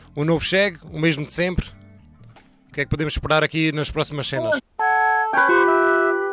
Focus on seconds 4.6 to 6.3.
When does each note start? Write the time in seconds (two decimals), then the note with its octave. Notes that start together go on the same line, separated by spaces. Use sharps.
4.79 A4 F#5 A5 G#6
5.33 C#4 B4 C#5 G5
5.49 F4 G4 C5 C#6
5.68 E5